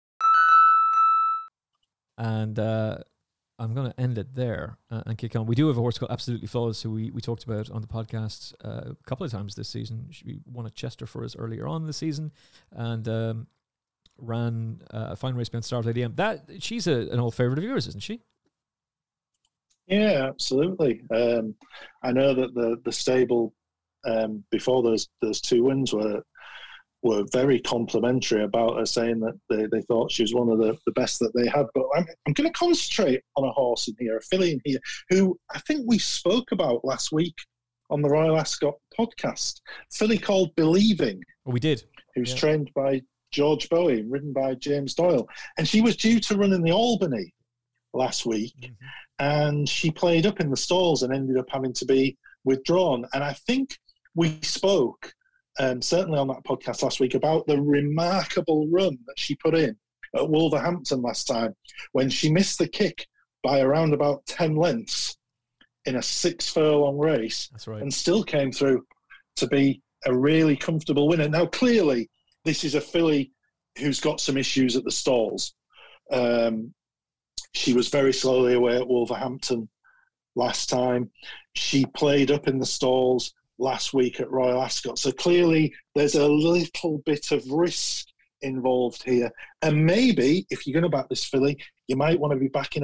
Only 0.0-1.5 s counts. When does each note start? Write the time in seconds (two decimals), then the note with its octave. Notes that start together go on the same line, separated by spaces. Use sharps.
0.21 E6
0.34 F#6
0.49 E6
0.93 E6